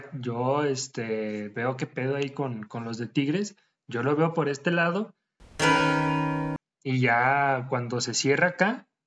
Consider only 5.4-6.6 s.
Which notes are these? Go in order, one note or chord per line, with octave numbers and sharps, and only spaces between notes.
D#3 C#4 A#4 B4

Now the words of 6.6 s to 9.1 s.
y ya cuando se cierra acá,